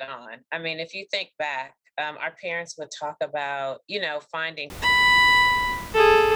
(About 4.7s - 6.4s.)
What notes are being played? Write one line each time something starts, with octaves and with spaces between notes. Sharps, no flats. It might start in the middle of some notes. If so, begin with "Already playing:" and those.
B5
G#4 A4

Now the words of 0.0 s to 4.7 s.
on. I mean, if you think back, um, our parents would talk about, you know, finding